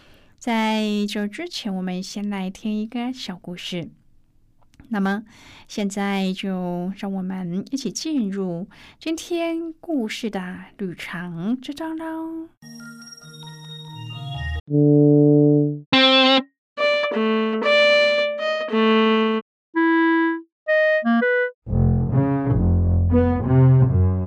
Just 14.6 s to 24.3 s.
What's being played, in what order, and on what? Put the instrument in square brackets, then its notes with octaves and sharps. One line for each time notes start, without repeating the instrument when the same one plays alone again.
[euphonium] D3
[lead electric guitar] C4
[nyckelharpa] D5
A3
D5
D#5
A3
[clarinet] E4
D#5
A#3
B4
[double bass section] F1
C#3
F1
B3
C3
F#2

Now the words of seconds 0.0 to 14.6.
在这之前，我们先来听一个小故事。那么，现在就让我们一起进入今天故事的旅程之中喽。